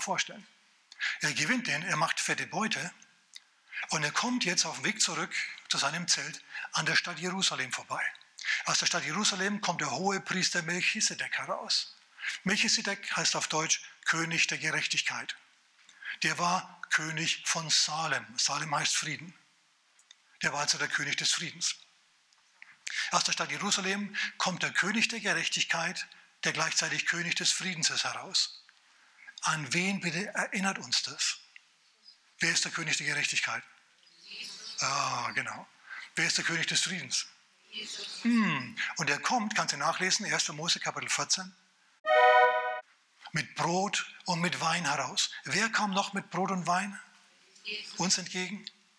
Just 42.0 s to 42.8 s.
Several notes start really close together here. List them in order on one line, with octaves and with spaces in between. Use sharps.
D#5 F#5 B4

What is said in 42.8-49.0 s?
mit Brot und mit Wein heraus. Wer kam noch mit Brot und Wein? Jesus. Uns entgegen,